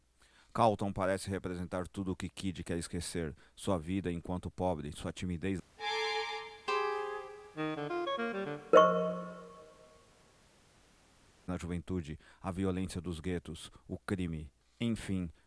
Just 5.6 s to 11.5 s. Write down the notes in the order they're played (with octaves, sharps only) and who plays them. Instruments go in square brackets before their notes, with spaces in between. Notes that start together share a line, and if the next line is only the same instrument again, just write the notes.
[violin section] A4 G#5 A#5 C6 D6
[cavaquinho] G4 C5 B5 [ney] G#4
[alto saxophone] D#3
D3
F4
C#5
A#3
G3
D3
[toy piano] A#4 C5 D#5 C#6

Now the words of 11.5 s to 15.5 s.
na juventude, a violência dos guetos, o crime, enfim,